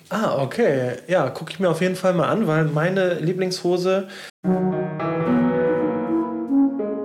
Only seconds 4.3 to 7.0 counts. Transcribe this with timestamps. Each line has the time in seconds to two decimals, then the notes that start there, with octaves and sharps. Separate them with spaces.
4.44 D#3 F#3
4.72 D#3
5.00 E3
5.20 E3
5.26 F#3 B3
5.54 B3
5.67 D#4
5.81 A#3
6.08 E4
6.49 C#4
6.79 G#3